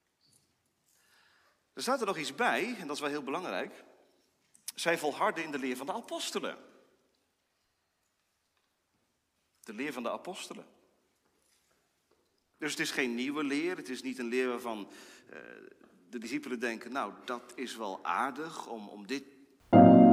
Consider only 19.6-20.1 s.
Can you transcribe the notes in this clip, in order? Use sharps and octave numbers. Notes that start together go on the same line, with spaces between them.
A#2 F#3 C4 D#4 F5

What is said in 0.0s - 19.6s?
Er staat er nog iets bij, en dat is wel heel belangrijk. Zij volharden in de leer van de apostelen. De leer van de apostelen. Dus het is geen nieuwe leer, het is niet een leer waarvan uh, de discipelen denken, nou dat is wel aardig om, om dit